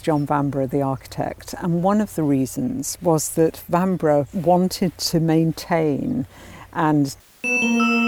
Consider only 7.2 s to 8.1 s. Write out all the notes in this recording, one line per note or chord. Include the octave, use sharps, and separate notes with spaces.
B3 E7
A#3 G7
E6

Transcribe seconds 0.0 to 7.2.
John Vanbrugh, the architect. And one of the reasons was that Vanbrugh wanted to maintain and